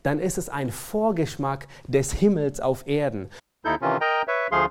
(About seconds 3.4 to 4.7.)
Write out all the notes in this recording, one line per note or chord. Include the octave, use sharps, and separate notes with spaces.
D#2 D#4 E4 A4 G6
C3 D#3 E3 C#4 F4
A#4 D#5 G5 A#5
B4 C#5 E5
D2 F3 A3 G#4 F5 C6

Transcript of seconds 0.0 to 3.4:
dann ist es ein Vorgeschmack des Himmels auf Erden.